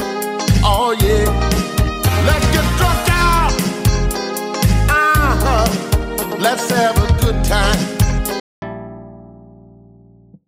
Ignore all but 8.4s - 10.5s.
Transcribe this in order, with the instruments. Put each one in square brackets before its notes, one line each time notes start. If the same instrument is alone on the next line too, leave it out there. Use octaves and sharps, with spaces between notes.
[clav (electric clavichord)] A#1 G3 E4 A5